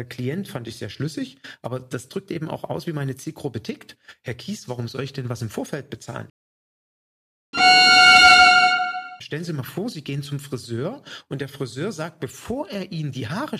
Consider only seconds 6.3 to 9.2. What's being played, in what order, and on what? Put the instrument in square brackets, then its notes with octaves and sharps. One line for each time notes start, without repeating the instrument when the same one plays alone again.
[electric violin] F#5 F6